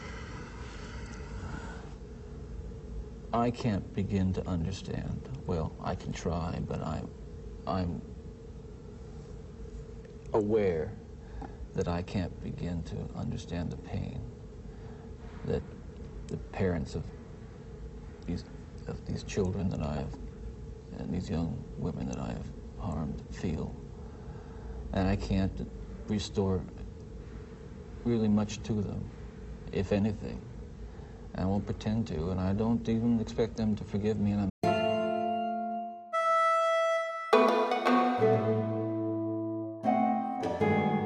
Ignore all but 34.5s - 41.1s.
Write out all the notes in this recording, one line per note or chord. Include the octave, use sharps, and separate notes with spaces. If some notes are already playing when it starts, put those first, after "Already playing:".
A3 F4 E5 F5
E5
A3 B3 B4
F4
F#5
F3 B3 F#4
A#2 G3 A4 E5
A2
A3 C4 C5 D#5 F#5
F2 G4 D5
G2 D#3 G#3 A3 F#4 G#4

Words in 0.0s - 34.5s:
I can't begin to understand. Well, I can try, but I'm, I'm aware that I can't begin to understand the pain that the parents of these of these children that I have and these young women that I have harmed feel. And I can't restore really much to them, if anything. I won't pretend to, and I don't even expect them to forgive me, and I'm